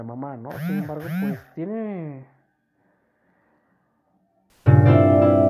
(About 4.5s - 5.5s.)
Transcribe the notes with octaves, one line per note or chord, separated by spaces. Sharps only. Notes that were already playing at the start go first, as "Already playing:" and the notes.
G2 A#2 C#3
C4 E4 F4 B4 C5 D5
E4